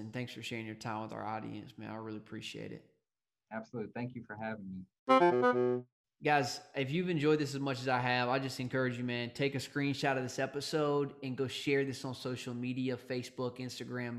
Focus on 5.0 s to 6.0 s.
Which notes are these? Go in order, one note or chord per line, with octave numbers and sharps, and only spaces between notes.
C4
F3
B2
B3
B2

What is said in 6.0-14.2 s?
Guys, if you've enjoyed this as much as I have, I just encourage you, man, take a screenshot of this episode and go share this on social media Facebook, Instagram,